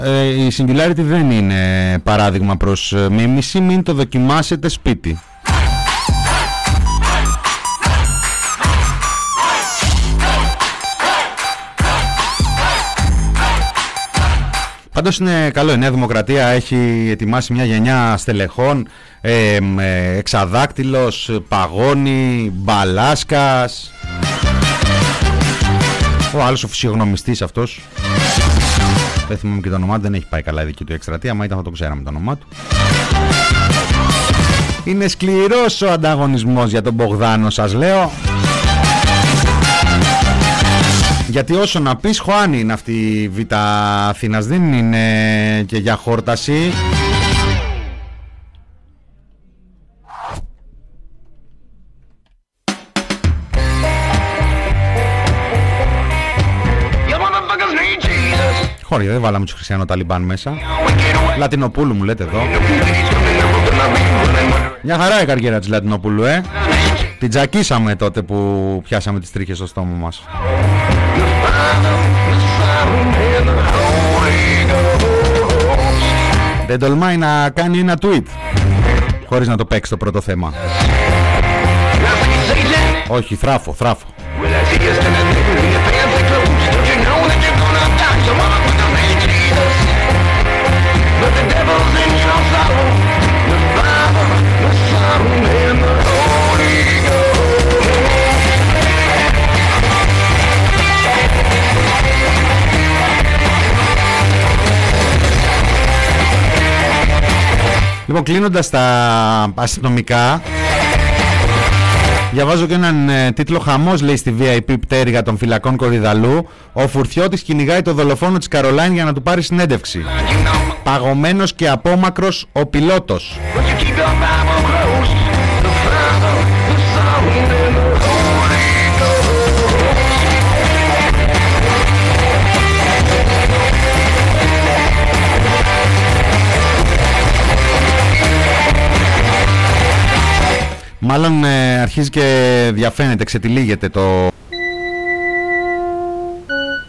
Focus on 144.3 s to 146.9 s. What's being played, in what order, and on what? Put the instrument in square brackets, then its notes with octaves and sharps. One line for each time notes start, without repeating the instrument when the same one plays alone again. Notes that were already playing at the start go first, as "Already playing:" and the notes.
[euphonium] F4 [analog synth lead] B6
[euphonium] C#4 [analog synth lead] F#6